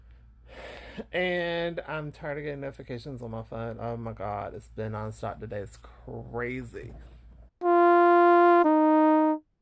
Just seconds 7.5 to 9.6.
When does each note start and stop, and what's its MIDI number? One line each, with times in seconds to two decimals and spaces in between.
7.64 8.63 65
8.64 9.33 63